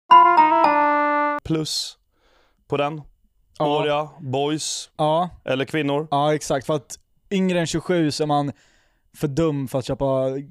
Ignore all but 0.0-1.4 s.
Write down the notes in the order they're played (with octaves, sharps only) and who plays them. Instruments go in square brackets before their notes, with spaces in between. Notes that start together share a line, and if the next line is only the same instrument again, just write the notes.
[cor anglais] F4 [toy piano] B5
[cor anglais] F4
[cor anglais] D#4 [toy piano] A#5
[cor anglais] E4
[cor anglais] D4 [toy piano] A5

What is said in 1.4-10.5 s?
plus på den. Ja. Åriga, boys Ja, eller kvinnor. ja, exakt. För att yngre än 27 så är man för dum för att köpa